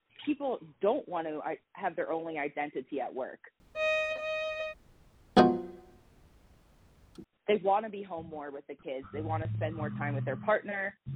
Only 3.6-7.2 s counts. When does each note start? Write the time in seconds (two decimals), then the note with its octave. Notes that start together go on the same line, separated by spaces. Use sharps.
3.77 D#5
4.20 D#5
5.37 B1 F3 F#3 F#4 C5 D#5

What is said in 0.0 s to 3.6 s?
people don't want to have their only identity at work.